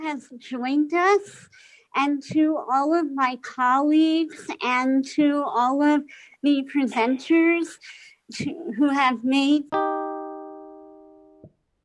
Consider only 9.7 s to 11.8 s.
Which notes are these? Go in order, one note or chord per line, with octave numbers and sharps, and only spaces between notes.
D#4 G4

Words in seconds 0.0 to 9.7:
has joined us and to all of my colleagues and to all of the presenters to, who have made